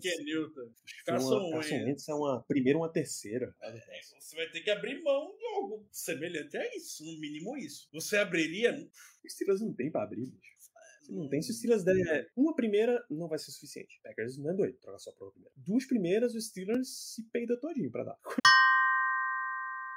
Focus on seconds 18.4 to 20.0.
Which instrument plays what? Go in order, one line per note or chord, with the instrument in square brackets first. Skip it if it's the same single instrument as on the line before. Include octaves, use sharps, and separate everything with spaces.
[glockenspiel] C6 D6 G6 A#6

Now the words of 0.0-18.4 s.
Ken Newton. Carson uma, Carson Wentz. É uma primeira ou uma terceira. É, você vai ter que abrir mão de algo semelhante a isso, no mínimo isso. Você abriria. Os Steelers não tem pra abrir, bicho. Se não tem, se os Steelers der uma primeira, não vai ser suficiente. Packers não é doido, troca só pra uma primeira. Duas primeiras, os Steelers se peida todinho pra dar.